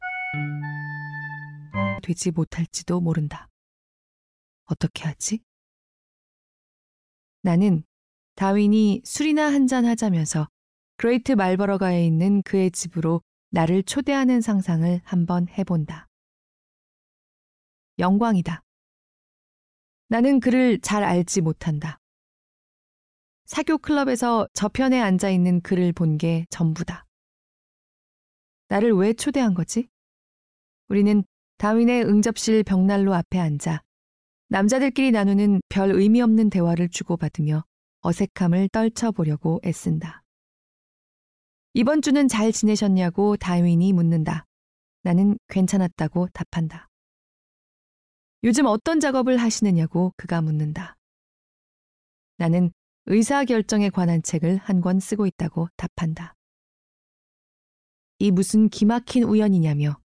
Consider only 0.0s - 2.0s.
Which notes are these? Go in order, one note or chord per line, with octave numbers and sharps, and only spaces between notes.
F#5
D3
A5
G#2 G3 C6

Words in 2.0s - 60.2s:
되지 못할지도 모른다. 어떻게 하지? 나는 다윈이 술이나 한잔 하자면서 그레이트 말버러가에 있는 그의 집으로 나를 초대하는 상상을 한번 해본다. 영광이다. 나는 그를 잘 알지 못한다. 사교 클럽에서 저편에 앉아 있는 그를 본게 전부다. 나를 왜 초대한 거지? 우리는 다윈의 응접실 벽난로 앞에 앉아 남자들끼리 나누는 별 의미 없는 대화를 주고받으며 어색함을 떨쳐보려고 애쓴다. 이번 주는 잘 지내셨냐고 다윈이 묻는다. 나는 괜찮았다고 답한다. 요즘 어떤 작업을 하시느냐고 그가 묻는다. 나는 의사결정에 관한 책을 한권 쓰고 있다고 답한다. 이 무슨 기막힌 우연이냐며